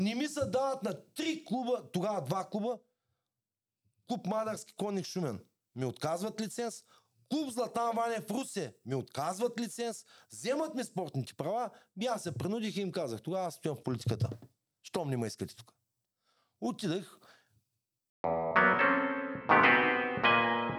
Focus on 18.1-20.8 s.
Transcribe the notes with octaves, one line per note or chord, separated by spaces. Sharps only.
E2
F#3 A#3 B3
C4 C#4 A4
G#2 C3 D#3 A3 B3 G4
B3 C4 F#4 G4 B4 C5
A#2 A#3 B4 D#5 G#5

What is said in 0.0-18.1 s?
Не ми се дават на три клуба, тогава два клуба. Клуб Мадарски конник Шумен ми отказват лиценз. Клуб Златан Ваня в Русе ми отказват лиценз. Вземат ми спортните права. И аз се принудих и им казах. Тогава аз стоям в политиката. Щом не ме искате тук. Отидах.